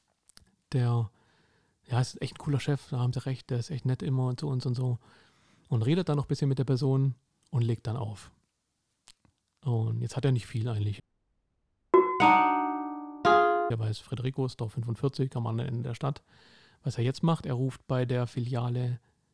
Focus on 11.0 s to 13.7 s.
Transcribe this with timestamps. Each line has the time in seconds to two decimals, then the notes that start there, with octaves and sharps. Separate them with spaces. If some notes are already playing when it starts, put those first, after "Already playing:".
11.94 F#4
12.20 D4 D#4 F#5
13.25 F4 G#4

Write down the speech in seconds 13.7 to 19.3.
Er weiß, Federico ist Dorf 45 am anderen Ende der Stadt. Was er jetzt macht, er ruft bei der Filiale